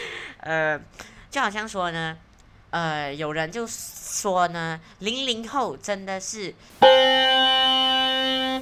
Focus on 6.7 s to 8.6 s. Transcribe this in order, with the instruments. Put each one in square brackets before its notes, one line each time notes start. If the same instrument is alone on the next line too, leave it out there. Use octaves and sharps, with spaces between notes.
[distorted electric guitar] C4 [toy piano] C5 G#5 A5 [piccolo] F#7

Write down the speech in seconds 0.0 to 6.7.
呃，就好像说呢，呃，有人就说呢，零零后真的是